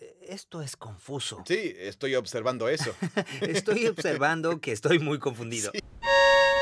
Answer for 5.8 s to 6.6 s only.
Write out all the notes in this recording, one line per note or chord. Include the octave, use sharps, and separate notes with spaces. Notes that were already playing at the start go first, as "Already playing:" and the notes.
C#5 A#5